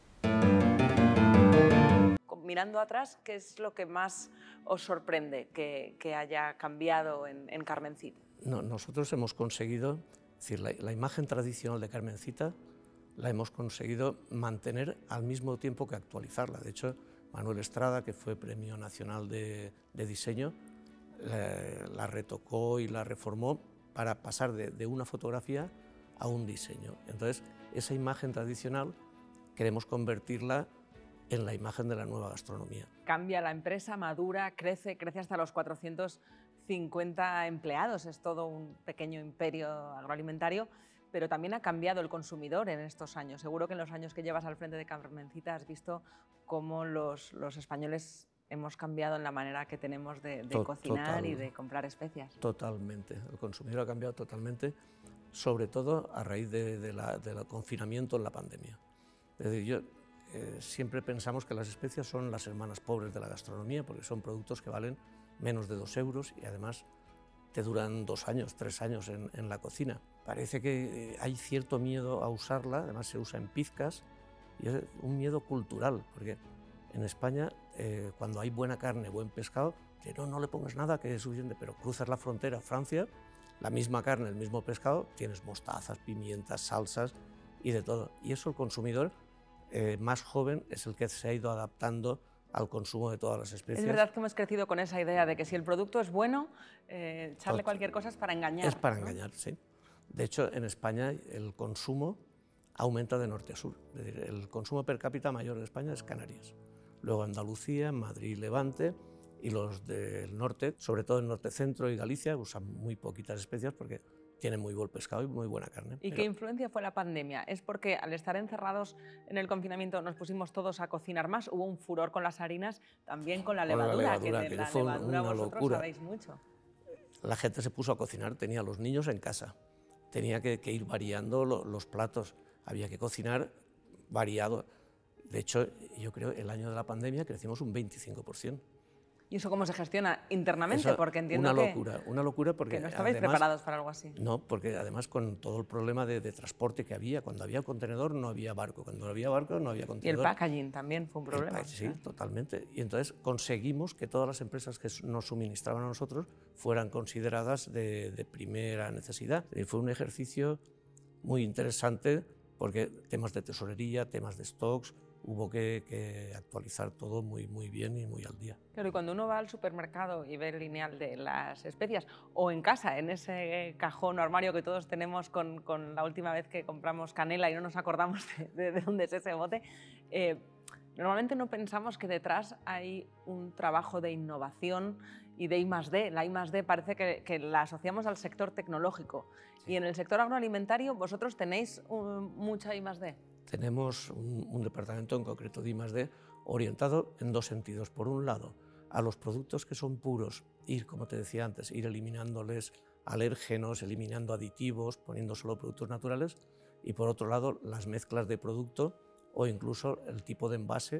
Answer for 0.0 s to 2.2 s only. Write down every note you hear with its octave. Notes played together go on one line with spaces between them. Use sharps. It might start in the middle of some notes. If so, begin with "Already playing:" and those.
A2
G2
A#2
C3
C3
A#2
A2
G2
C3 D#3
A#2 D3
G2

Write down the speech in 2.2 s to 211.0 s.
Mirando atrás, ¿qué es lo que más os sorprende que, haya cambiado en, Carmencita? No, nosotros hemos conseguido, decir, la, imagen tradicional de Carmencita la hemos conseguido mantener al mismo tiempo que actualizarla. De hecho, Manuel Estrada, que fue Premio Nacional de, Diseño, la retocó y la reformó para pasar de, una fotografía a un diseño. Entonces, esa imagen tradicional queremos convertirla en la imagen de la nueva gastronomía. Cambia la empresa, madura, crece, crece hasta los 450 empleados, es todo un pequeño imperio agroalimentario, pero también ha cambiado el consumidor en estos años. Seguro que en los años que llevas al frente de Carmencita has visto cómo los, los españoles hemos cambiado en la manera que tenemos de, cocinar y de comprar especias. Totalmente, el consumidor ha cambiado totalmente, sobre todo a raíz del confinamiento en la pandemia. Es decir, yo, eh, siempre pensamos que las especias son las hermanas pobres de la gastronomía porque son productos que valen menos de dos euros y además te duran dos años, tres años en, en la cocina. Parece que eh, hay cierto miedo a usarla, además se usa en pizcas, y es un miedo cultural, porque en España, eh, cuando hay buena carne, buen pescado, que no, no le pongas nada, que es suficiente, pero cruzas la frontera a Francia, la misma carne, el mismo pescado, tienes mostazas, pimientas, salsas y de todo. Y eso el consumidor eh, más joven es el que se ha ido adaptando al consumo de todas las especies. Es verdad que hemos crecido con esa idea de que si el producto es bueno, eh, echarle cualquier cosa es para engañar. Es para engañar, sí. De hecho, en España el consumo aumenta de norte a sur. Es decir, el consumo per cápita mayor de España es Canarias. Luego Andalucía, Madrid, Levante y los del norte, sobre todo el norte centro y Galicia, usan muy poquitas especias porque tienen muy buen pescado y muy buena carne. ¿Y qué influencia fue la pandemia? ¿Es porque al estar encerrados en el confinamiento nos pusimos todos a cocinar más? ¿Hubo un furor con las harinas? También con la levadura, que, de la fue levadura una vosotros locura. sabéis mucho. La gente se puso a cocinar, tenía a los niños en casa, tenía que, ir variando los platos, había que cocinar variado. De hecho, yo creo el año de la pandemia crecimos un 25%. ¿Y eso cómo se gestiona internamente? porque entiendo una locura, una locura porque que no estabais preparados para algo así. No, porque además con todo el problema de, transporte que había, cuando había contenedor no había barco, cuando no había barco no había contenedor. Y el packaging también fue un problema. sí, totalmente. Y entonces conseguimos que todas las empresas que nos suministraban a nosotros fueran consideradas de, de primera necesidad. Y fue un ejercicio muy interesante porque temas de tesorería, temas de stocks, hubo que, actualizar todo muy, muy bien y muy al día. Claro, y cuando uno va al supermercado y ve el lineal de las especias, o en casa, en ese cajón o armario que todos tenemos con, con la última vez que compramos canela y no nos acordamos de, de, dónde es ese bote, eh, normalmente no pensamos que detrás hay un trabajo de innovación y de I +D. La I +D parece que, que la asociamos al sector tecnológico. Y en el sector agroalimentario, ¿vosotros tenéis mucha I +D? Tenemos un, departamento en concreto de I+D orientado en dos sentidos. Por un lado, a los productos que son puros, ir, como te decía antes, ir eliminándoles alérgenos, eliminando aditivos, poniendo solo productos naturales, y por otro lado, las mezclas de producto o incluso el tipo de envase.